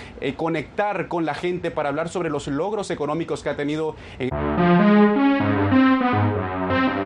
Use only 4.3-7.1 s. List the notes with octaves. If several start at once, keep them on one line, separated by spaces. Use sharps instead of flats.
D2
F3
G#3
C#4
G#2
G2
C4
B3
G#2
F#2
C4
G2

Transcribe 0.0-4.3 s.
eh, conectar con la gente para hablar sobre los logros económicos que ha tenido en